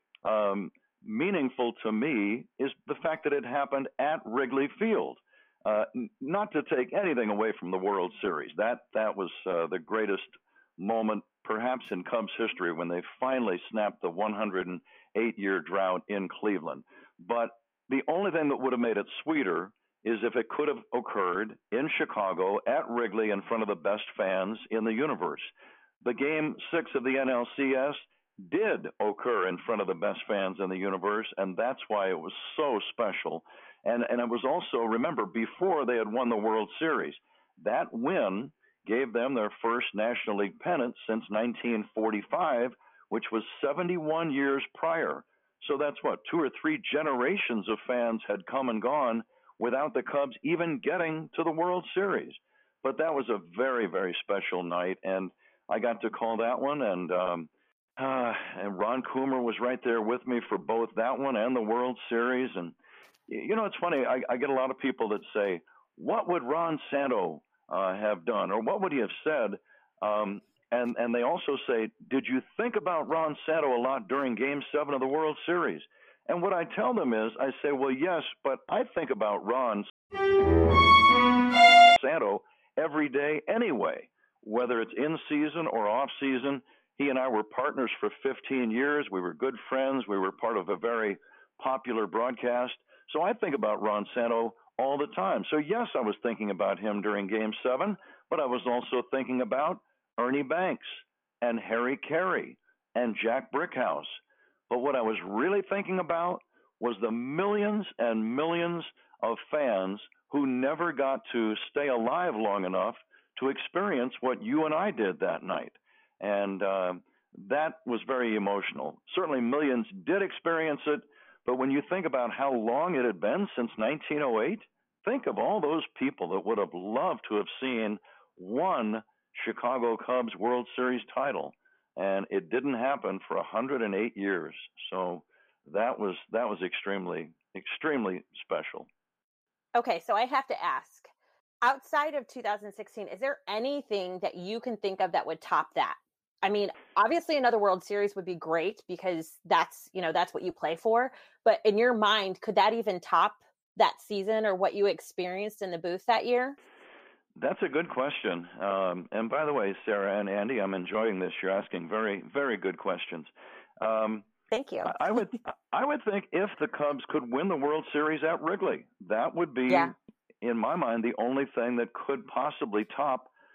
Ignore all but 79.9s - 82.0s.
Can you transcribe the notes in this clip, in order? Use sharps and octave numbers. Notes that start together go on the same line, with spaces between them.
G4
E2
C#6
B3
F5